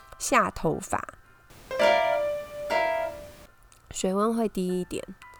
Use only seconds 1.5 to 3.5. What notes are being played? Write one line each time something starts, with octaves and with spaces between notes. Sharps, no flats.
C5
E4 A#4 D5 F5
E4 A#4 F5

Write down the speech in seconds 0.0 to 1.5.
下头发